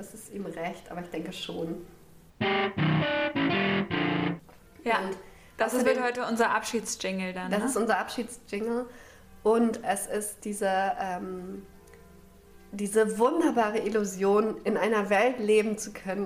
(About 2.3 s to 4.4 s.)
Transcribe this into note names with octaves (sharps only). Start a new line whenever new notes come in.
G#3 G4
F#2 D#3
D#4 D5
E3 C#4
G3 F4
D3 F3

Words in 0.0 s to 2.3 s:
es ist ihm recht, aber ich denke schon.